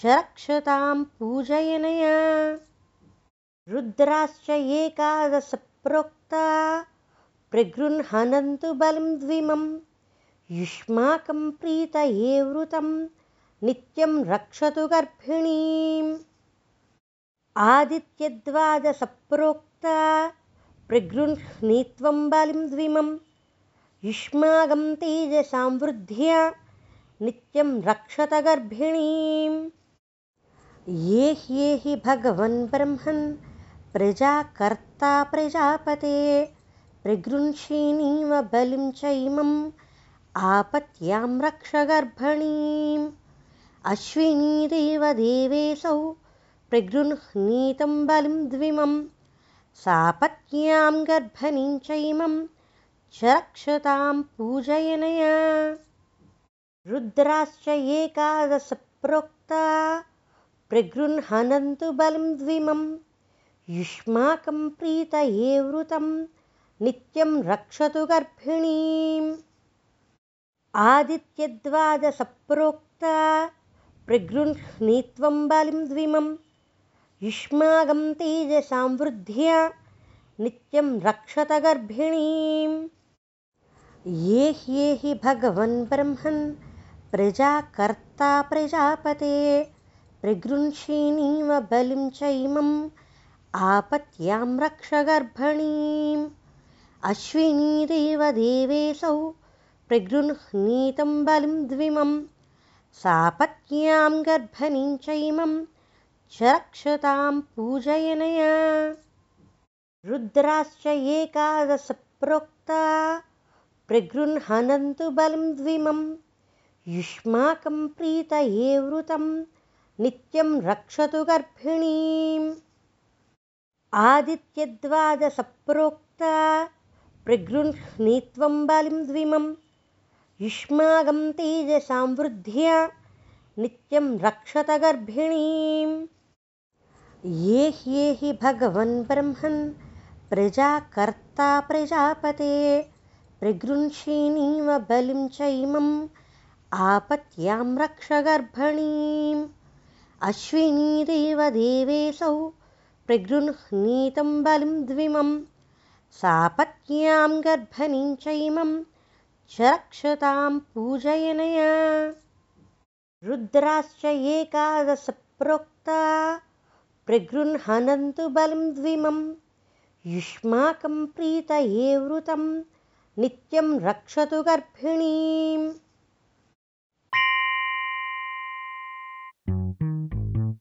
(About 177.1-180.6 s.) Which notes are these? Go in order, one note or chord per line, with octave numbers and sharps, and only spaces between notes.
C6 A#6 C7 D7 F7 F#7
F#2
D#3
G#1
A2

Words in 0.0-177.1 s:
रक्षतां पूजयनया। रुद्राश्च एकादशप्रोक्ता प्रगृह्णन्तु बलिं द्विमं युष्माकं प्रीतये वृतं नित्यं रक्षतु गर्भिणीम्। आदित्यद्वादसप्रोक्ता प्रगृह्णीत्वं बलिं द्विमं युष्माकं तेजसां वृद्ध्या नित्यं रक्षत गर्भिणीम् ये ह्येहि भगवन् ब्रह्मन् प्रजाकर्ता प्रजापते प्रगृह्षिणीव बलिं चैमम् आपत्यां रक्ष गर्भणीम् अश्विनीदेवदेवेऽसौ प्रगृह्णीतं बलिं द्विमं सापत्न्यां गर्भणीं चैमं च रुद्राश्च एकादशप्रोक्ता। प्रगृह्णन्तु बलिं द्विमं। युष्माकं प्रीतये वृतं। नित्यं रक्षतु गर्भिणीम्। आदित्यद्वादसप्रोक्ता प्रगृह्णीत्वं बलिं द्विमं। युष्माकं तेजसां वृद्ध्या। नित्यं रक्षत गर्भिणीम् ये ह्येहि भगवन् ब्रह्मन् प्रजाकर्ता प्रजापते। प्रगृह्षिणीव बलिं चैमम् आपत्यां रक्ष गर्भणीम्। अश्विनीदेवदेवेऽसौ प्रगृह्णीतं बलिं द्विमं सापत्न्यां गर्भणीं चैमं च रक्षतां पूजयनया। रुद्राश्च एकादशप्रोक्ता प्रगृह्णन्तु बलिं द्विमं युष्माकं प्रीतये वृतं नित्यं रक्षतु गर्भिणीम्। आदित्यद्वादसप्रोक्ता प्रगृह्णीत्वं बलिं द्विमं युष्माकं तेजसां वृद्ध्या नित्यं रक्षत गर्भिणीम्। ये ह्येहि भगवन् ब्रह्मन् प्रजाकर्ता प्रजापते प्रगृह्षिणीव बलिं चैमम् आपत्यां रक्ष गर्भणीम्। अश्विनीदेवदेवेऽसौ प्रगृह्णीतं बलिं द्विमं सापत्न्यां गर्भणीं चैमं च रक्षतां पूजयनया। रुद्राश्च एकादशप्रोक्ता बलिं द्विमं युष्माकं प्रीतये वृतं नित्यं रक्षतु गर्भिणीम्।